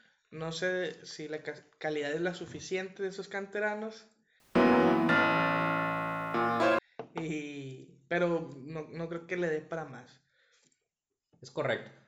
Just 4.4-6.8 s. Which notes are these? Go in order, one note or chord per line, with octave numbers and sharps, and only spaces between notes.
F#2 E3 F#3 A#3 B3 E4
A1 F6 A6
A#2
E4 F4 C5 C#5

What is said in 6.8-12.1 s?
Y... Pero no, no creo que le dé para más. Es correcto.